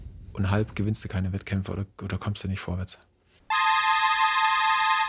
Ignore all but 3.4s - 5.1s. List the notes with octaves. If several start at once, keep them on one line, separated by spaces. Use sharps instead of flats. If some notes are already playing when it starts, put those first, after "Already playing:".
A5 C6 D#6 G#6 A#6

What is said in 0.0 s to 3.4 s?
und halb gewinnst du keine Wettkämpfe oder, oder kommst du nicht vorwärts.